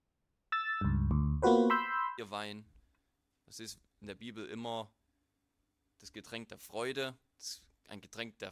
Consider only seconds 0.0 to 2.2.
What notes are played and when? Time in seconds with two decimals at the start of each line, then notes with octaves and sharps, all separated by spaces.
0.52 E6 A6
0.81 C#2 G2
1.11 D2
1.42 A#3 B3 F4 F#4 B4 C5
1.70 B5 C6 E6 G6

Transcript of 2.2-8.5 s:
ihr Wein, das ist in der Bibel immer das Getränk der Freude, ein Getränk der